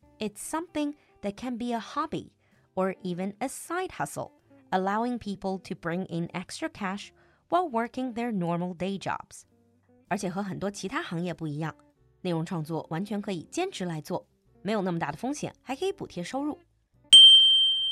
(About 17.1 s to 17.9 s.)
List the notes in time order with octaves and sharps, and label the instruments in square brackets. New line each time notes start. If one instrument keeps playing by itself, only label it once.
[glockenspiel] G7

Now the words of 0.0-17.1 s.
it's something that can be a hobby or even a side hustle, allowing people to bring in extra cash while working their normal day jobs. 而且和很多其他行业不一样，内容创作完全可以兼职来做，没有那么大的风险，还可以补贴收入。